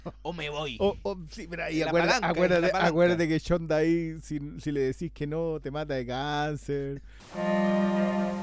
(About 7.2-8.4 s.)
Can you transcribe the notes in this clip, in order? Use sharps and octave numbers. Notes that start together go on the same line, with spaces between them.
F3 G3 D#5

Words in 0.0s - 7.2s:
o me voy. O- o- sí, mira, y acuérdate, palanca, acuérdate, acuérdate que Sean Day, si, si le decís que no, te mata de cáncer,